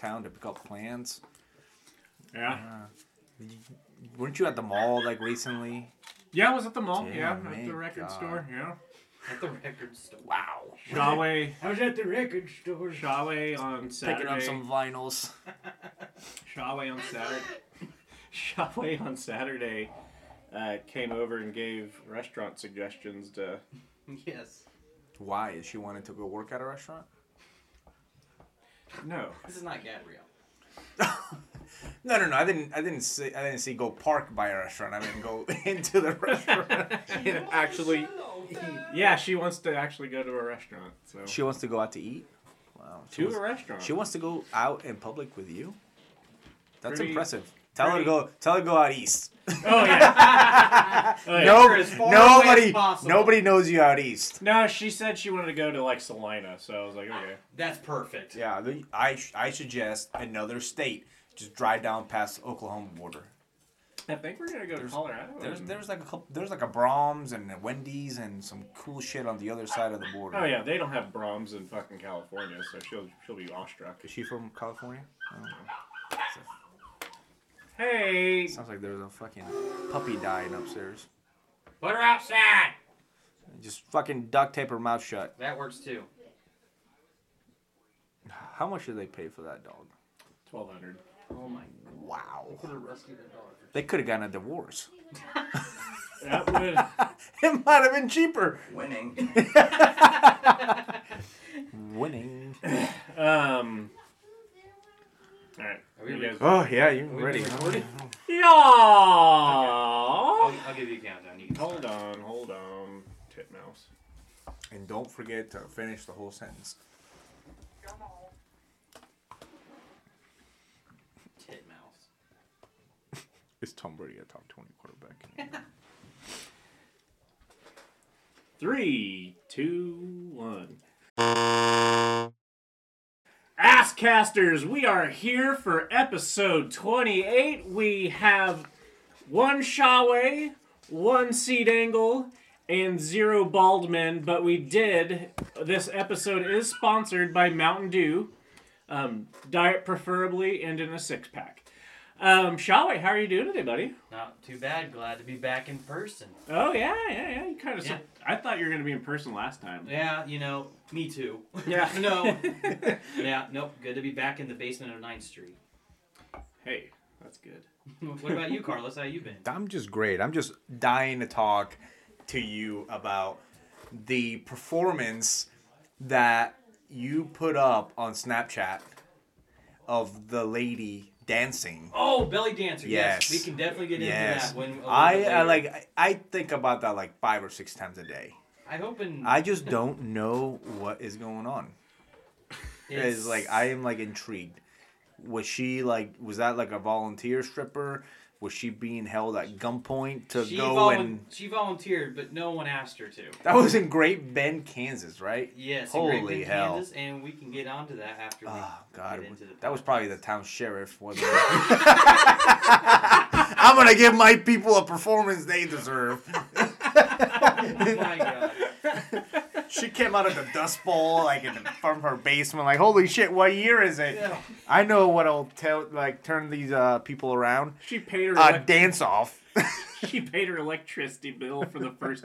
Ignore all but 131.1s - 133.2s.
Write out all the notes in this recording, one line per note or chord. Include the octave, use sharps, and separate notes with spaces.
A#2
A#2